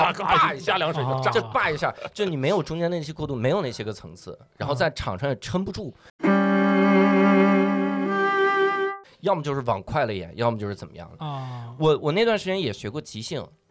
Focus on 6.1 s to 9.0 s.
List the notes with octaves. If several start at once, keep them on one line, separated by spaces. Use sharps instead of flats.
G3 C#4
G4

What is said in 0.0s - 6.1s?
咔咔加凉水就啊炸。就叭一下，就你没有中间那些过渡，没有那些个层次，然后在场上也撑不住，